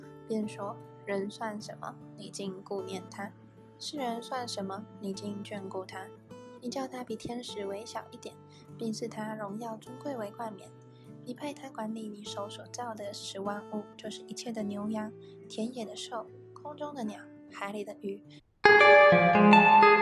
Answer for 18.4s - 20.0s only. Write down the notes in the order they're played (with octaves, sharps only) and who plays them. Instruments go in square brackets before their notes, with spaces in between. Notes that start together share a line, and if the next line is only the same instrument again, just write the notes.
[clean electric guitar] G#4
D5
F3
G#3
A5
G#4